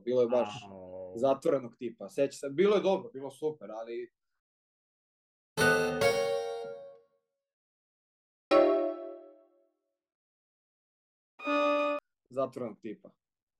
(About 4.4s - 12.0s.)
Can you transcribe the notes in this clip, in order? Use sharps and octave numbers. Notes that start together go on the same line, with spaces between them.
D#2 B3 A4 C5 D#5
A#4 C#5 F5 G5
D#4 F4 G4 C#5 E5
D4 D#6